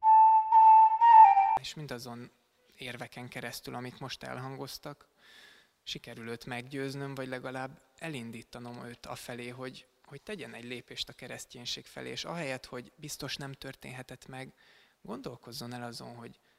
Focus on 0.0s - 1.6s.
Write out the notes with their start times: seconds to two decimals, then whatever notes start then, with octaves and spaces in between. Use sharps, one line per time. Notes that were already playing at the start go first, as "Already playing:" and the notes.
0.04 A5
0.52 A#5
0.55 A5
1.01 A#5
1.13 A5
1.25 G5
1.37 G5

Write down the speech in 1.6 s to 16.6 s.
és mindazon érveken keresztül, amik most elhangoztak, sikerül őt meggyőznöm, vagy legalább elindítanom őt afelé, hogy, hogy tegyen egy lépést a kereszténység felé, és ahelyett, hogy biztos nem történhetett meg, gondolkozzon el azon, hogy